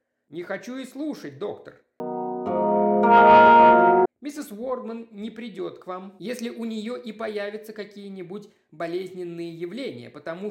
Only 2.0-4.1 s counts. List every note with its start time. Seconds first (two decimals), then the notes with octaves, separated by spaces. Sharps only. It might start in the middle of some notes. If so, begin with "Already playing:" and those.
Already playing: F#2 D#3 F#3 B3
2.46 G#2 F3
3.03 A#3 A#4
3.17 G#3 G#4
3.31 A#3 A#4
3.46 G#3 G#4
3.59 B2 F3 F#3 F4
3.79 F#3 F#4